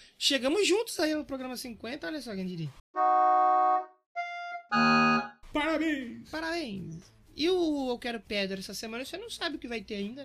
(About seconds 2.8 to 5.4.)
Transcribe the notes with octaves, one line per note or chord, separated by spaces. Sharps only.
D#4 F#4
F5
D#2 G#5 D#6 F6 F#6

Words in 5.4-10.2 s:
Parabéns! Parabéns! E o Eu Quero Pedra essa semana, você não sabe o que vai ter ainda,